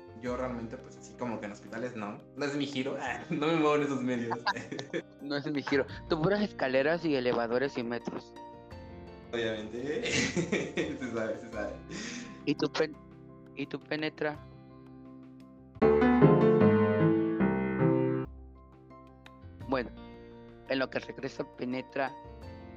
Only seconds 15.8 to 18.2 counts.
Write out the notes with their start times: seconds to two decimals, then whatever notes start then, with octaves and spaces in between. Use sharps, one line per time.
15.82 D2 A3
16.01 B3
16.21 D3 F3 G#3
16.41 A3
16.60 G#2 A3
17.00 E3
17.40 C2
17.79 C3 E3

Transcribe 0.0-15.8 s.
yo realmente, pues así como que en hospitales no. No es mi giro. no me muevo en esos medios. no es mi giro. Tú puras escaleras y elevadores y metros. Obviamente. se sabe, se sabe. ¿Y tú, ¿Y tú penetra?